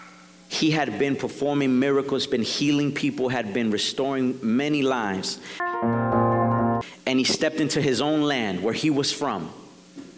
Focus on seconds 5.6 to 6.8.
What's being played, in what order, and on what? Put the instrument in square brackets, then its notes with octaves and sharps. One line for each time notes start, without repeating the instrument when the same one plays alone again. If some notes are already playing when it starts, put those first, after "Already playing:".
Already playing: [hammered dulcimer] F4
A#4
[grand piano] A#2
[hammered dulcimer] C3
[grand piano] A#2 [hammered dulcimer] G#3
[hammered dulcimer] F4
[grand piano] A#2
[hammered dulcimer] A#4
[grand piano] A#2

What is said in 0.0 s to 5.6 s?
He had been performing miracles, been healing people, had been restoring many lives,